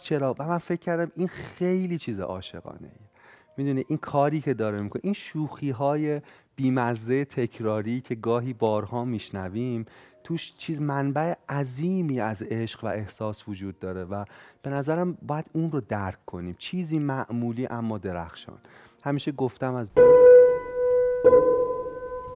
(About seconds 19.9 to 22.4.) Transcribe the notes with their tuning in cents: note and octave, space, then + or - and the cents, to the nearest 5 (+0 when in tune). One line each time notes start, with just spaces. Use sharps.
B4 +10
B4 +35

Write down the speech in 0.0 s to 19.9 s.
چرا؟ و من فکر کردم این خیلی چیز عاشقانه می‌دونی؟ این کاری که داره می‌کنه این شوخی های بیمزه تکراری که گاهی بارها میشنویم توش چیز منبع عظیمی از عشق و احساس وجود داره و به نظرم باید اون رو درک کنیم. چیزی معمولی اما درخشان. همیشه گفتم از